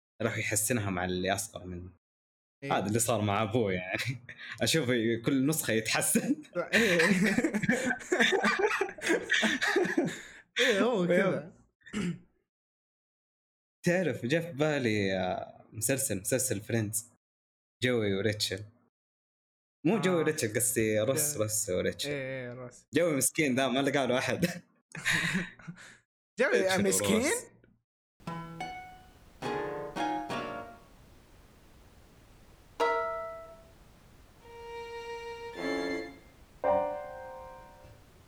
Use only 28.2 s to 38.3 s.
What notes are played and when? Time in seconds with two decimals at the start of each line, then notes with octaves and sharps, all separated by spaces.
28.27 E3
28.60 F#5
29.42 D2 D3 D#3 F3 G#4 A#4
29.96 F#3 D#4 F4 F5 G#5
30.29 G#2 F#3 A#3 D4 E5 F5
32.80 A#4 E5
34.47 A#4
35.56 F2 C#4 E4 A6 C7
36.64 C5 D5 F#5 G5 A#5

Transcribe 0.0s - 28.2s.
راح يحسنها مع اللي أصغر منه. إيه. هذا اللي صار مع أبوه يعني. أشوف كل نسخة يتحسن. إيه. إيه هو كذا. تعرف جاء في بالي آه، مسلسل مسلسل Friends جوي وريتشل. مو آه. جوي وريتشل قصدي روس روس وريتشل. إيه إيه روس. جوي مسكين ذا ما لقى له أحد. جوي مسكين؟